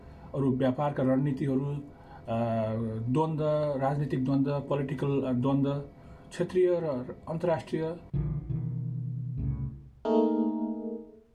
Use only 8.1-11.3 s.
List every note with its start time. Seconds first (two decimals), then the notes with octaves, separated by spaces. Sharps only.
8.14 A#1 D3 E3 F3
8.50 B2 D#3 E3
9.38 C2 A2 C#3
10.05 A3 A#3 D#4 G#4 A#4